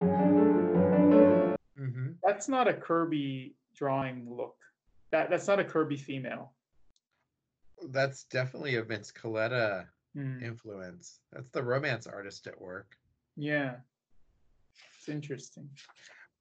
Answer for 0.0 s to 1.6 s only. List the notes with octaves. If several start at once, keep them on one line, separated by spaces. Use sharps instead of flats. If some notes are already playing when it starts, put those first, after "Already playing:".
F#2 G#4
D4
A3 A4
F3
F#2 B4
D4
A3 C#5
F3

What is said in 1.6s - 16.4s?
Mm-hmm. That's not a Kirby drawing look. That That's not a Kirby female. That's definitely a Vince Colletta mm. influence. That's the romance artist at work. Yeah. It's interesting.